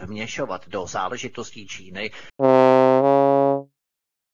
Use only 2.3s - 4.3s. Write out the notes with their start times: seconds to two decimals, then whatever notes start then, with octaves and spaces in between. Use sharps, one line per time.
2.41 C3
3.02 C#3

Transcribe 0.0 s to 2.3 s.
vměšovat do záležitostí Číny,